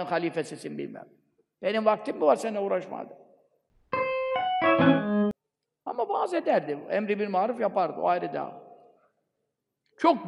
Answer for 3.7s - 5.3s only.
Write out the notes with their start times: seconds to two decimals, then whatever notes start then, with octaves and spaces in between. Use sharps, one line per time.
3.93 C5
4.36 F#5
4.62 E4 C#5 E5
4.79 E3 C4 C#4 G#5 F#6
4.93 G#3